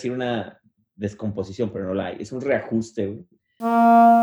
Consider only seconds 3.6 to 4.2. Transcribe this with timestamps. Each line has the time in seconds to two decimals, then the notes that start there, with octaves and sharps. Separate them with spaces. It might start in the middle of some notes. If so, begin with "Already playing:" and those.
3.61 A#3